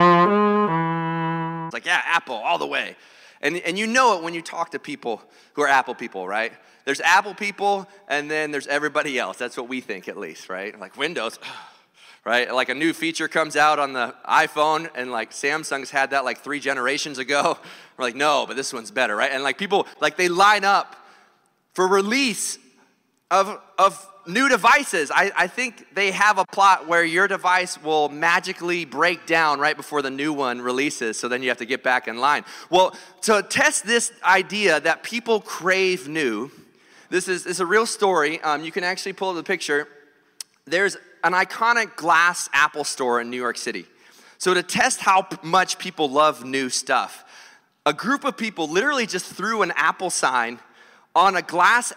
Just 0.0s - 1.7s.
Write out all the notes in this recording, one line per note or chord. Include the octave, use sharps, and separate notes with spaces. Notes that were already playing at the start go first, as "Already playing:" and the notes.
Already playing: F3
G#3
E3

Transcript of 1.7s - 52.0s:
like, yeah, Apple all the way. And, and you know it when you talk to people who are Apple people, right? There's Apple people, and then there's everybody else. That's what we think, at least, right? Like Windows, right? Like a new feature comes out on the iPhone, and like Samsung's had that like three generations ago. We're like, no, but this one's better, right? And like people, like they line up for release of, of new devices. I, I think they have a plot where your device will magically break down right before the new one releases, so then you have to get back in line. Well, to test this idea that people crave new, this is, this is a real story. Um, you can actually pull the picture. There's an iconic glass Apple store in New York City. So, to test how much people love new stuff, a group of people literally just threw an Apple sign on a glass